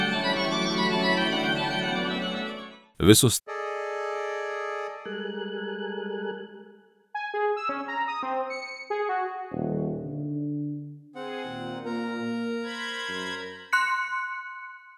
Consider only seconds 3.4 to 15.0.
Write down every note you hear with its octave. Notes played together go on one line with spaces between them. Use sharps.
G#4 A4 D5 D#5
G3 G#3 A4 A#4 G#5 F#6
G#5
G#4
E6
C#4
A#5
D#6
C4
C#7
G#4
F#4
D#1
D3
C4 G#4 F#5
D#2 A#2
A#3 A#4 A#5
C5 B5 G#6
F#2
C6 F#6 C#7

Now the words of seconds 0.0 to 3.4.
Visos